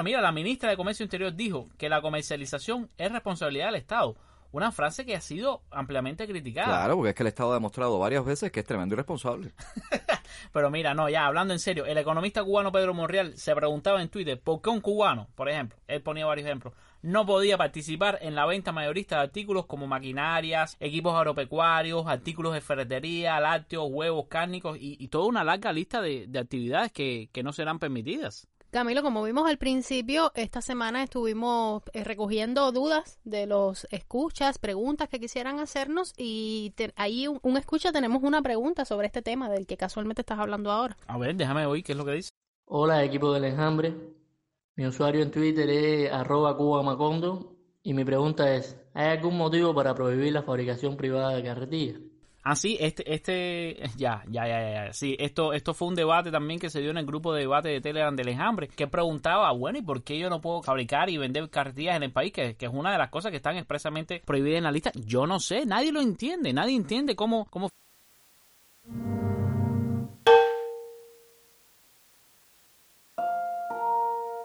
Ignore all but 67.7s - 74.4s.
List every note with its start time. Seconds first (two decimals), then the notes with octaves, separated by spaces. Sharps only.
68.89 G#1 G2 C3 A#3
70.27 A#4 G5 A5
73.18 F5
73.70 A#4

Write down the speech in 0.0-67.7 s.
mira, la ministra de Comercio Interior dijo que la comercialización es responsabilidad del Estado. Una frase que ha sido ampliamente criticada. Claro, porque es que el Estado ha demostrado varias veces que es tremendo irresponsable. Pero mira, no, ya hablando en serio, el economista cubano Pedro Monreal se preguntaba en Twitter por qué un cubano, por ejemplo, él ponía varios ejemplos, no podía participar en la venta mayorista de artículos como maquinarias, equipos agropecuarios, artículos de ferretería, lácteos, huevos, cárnicos y, y toda una larga lista de, de actividades que, que no serán permitidas. Camilo, como vimos al principio, esta semana estuvimos eh, recogiendo dudas de los escuchas, preguntas que quisieran hacernos y te- ahí un, un escucha tenemos una pregunta sobre este tema del que casualmente estás hablando ahora. A ver, déjame oír qué es lo que dice. Hola equipo del enjambre, mi usuario en Twitter es arroba cubamacondo y mi pregunta es, ¿hay algún motivo para prohibir la fabricación privada de carretillas? Así, este, este, ya, ya, ya, ya, sí, esto, esto fue un debate también que se dio en el grupo de debate de Telegram del enjambre, que preguntaba, bueno, ¿y por qué yo no puedo fabricar y vender cartillas en el país? Que, que es una de las cosas que están expresamente prohibidas en la lista. Yo no sé, nadie lo entiende, nadie entiende cómo, cómo